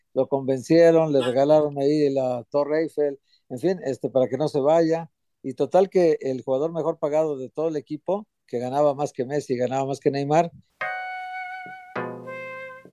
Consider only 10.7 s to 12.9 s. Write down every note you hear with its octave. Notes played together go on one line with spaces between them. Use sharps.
C5 C#5 D#5 F#5
B2 F3 G#3
C5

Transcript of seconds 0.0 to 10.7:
lo convencieron, le regalaron ahí la Torre Eiffel, en fin, este, para que no se vaya. Y total que el jugador mejor pagado de todo el equipo, que ganaba más que Messi, ganaba más que Neymar,